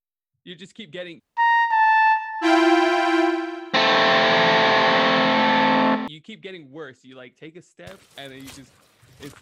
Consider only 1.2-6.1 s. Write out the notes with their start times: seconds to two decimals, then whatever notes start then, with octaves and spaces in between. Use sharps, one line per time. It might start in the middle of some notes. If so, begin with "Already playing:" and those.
1.38 A#5
1.72 A5
2.41 E4 F4 G5
3.74 A3 C4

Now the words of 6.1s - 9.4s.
you keep getting worse. You like take a step and then you just it's